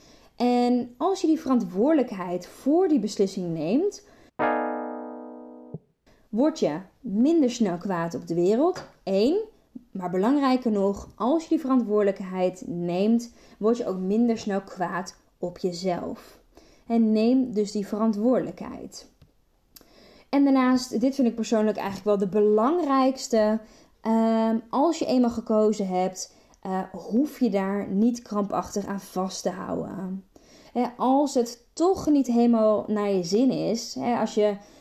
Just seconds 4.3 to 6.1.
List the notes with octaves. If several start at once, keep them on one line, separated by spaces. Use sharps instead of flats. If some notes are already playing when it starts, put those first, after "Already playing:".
B3 D#4 A4 D5 F5 G#5